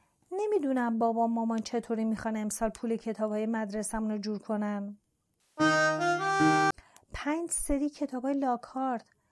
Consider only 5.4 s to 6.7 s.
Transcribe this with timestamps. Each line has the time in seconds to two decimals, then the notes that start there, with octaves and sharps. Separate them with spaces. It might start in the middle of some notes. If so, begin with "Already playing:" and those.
5.59 D#3 D#4
5.99 F4
6.20 G4
6.40 D#3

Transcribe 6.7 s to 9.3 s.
پنج سری کتاب های لاکارت